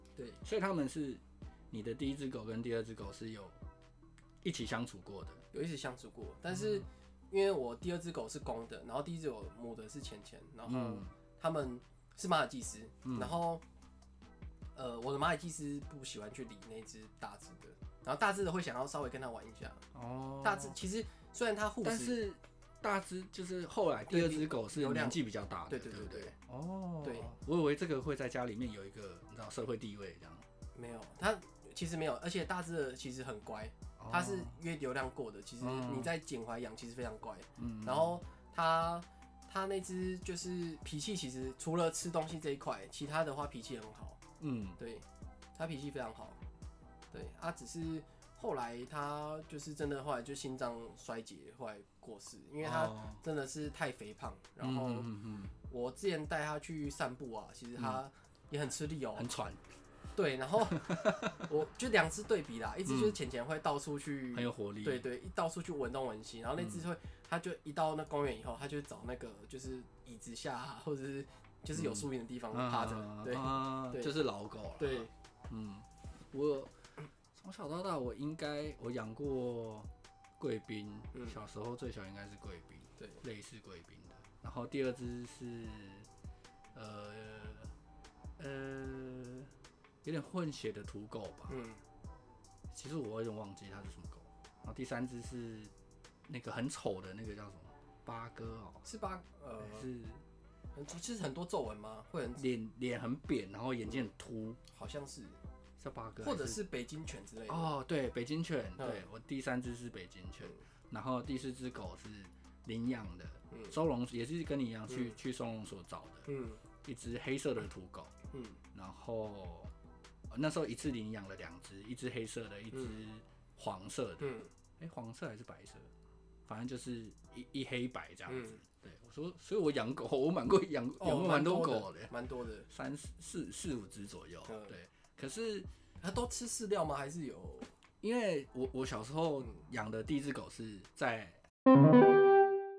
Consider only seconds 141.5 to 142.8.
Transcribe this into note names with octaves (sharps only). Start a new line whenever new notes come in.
C4
C#3
D#3
B3
G4